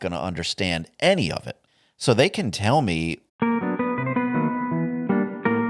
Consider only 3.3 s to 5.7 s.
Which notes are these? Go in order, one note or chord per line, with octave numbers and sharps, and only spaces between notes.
A#3 A#4
F#3 B3 D4
B3 B4
C3 B4
C5
B3 B4
D#3 F#3 A#3
E3
G3 A#3 D4
A2 A#3 A#4